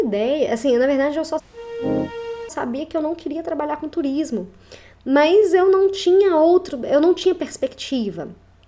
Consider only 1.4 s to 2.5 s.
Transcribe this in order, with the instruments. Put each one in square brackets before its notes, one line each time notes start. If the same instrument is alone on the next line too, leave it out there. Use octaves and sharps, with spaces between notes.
[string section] A#4
[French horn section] F2 C#3 G#3 C4 D#4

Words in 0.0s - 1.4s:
ideia. Assim, na verdade, eu só